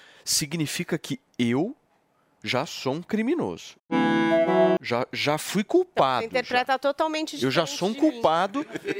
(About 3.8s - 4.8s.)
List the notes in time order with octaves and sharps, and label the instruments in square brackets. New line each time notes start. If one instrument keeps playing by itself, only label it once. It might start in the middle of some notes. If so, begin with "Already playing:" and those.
[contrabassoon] D1 [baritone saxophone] E3
[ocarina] E5
[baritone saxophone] E3 [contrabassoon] F#3 [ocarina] E5